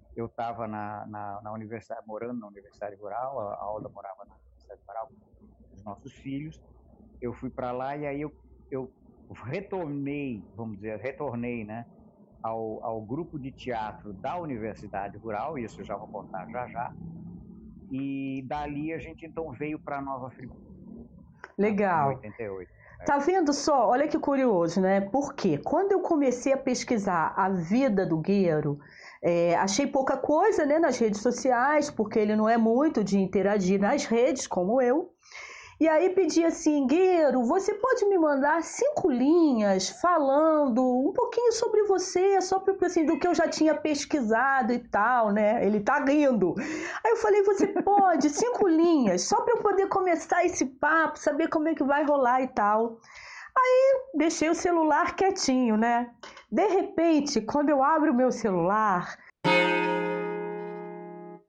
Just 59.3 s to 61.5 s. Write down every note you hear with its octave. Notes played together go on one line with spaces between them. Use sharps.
F3 G#3 D#4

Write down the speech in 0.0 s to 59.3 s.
eu estava na, na, na, universidade, morando na Universidade Rural, a Alda morava na Universidade Rural com os nossos filhos. Eu fui para lá e aí eu, eu retornei, vamos dizer, retornei, né, ao, ao grupo de teatro da Universidade Rural, isso eu já vou contar já já. E dali a gente então veio para Nova Friburgo. Legal. Em 88. Tá vendo só? Olha que curioso, né? Porque quando eu comecei a pesquisar a vida do Gueiro, é, achei pouca coisa né, nas redes sociais, porque ele não é muito de interagir nas redes, como eu. E aí pedi assim, Gueiro, você pode me mandar cinco linhas falando um pouquinho sobre você, só para assim, do que eu já tinha pesquisado e tal, né? Ele tá rindo. Aí eu falei, você pode, cinco linhas, só para eu poder começar esse papo, saber como é que vai rolar e tal. Aí deixei o celular quietinho, né? De repente, quando eu abro o meu celular,